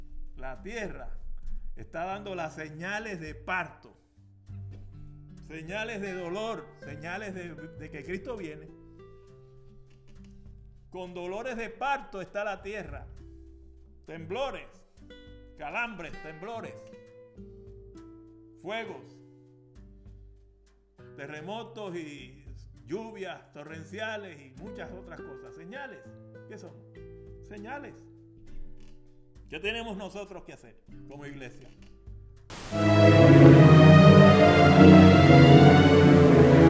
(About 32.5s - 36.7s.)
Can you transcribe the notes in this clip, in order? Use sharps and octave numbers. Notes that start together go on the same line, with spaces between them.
G#2 E3 E5
F2 C#3 E3
F#2 D#3 D#5
G2 D3 D#5
F2 D3 F5
F#2 D#3 E5
E2 C#3 E3 F5
F#2 D3 F#5
F2 D3
E2 C#3 E3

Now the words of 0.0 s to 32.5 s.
la tierra está dando las señales de parto, señales de dolor, señales de que Cristo viene. Con dolores de parto está la tierra, temblores, calambres, temblores, fuegos, terremotos y lluvias torrenciales y muchas otras cosas. Señales. ¿Qué son? Señales. ¿Qué tenemos nosotros que hacer como iglesia?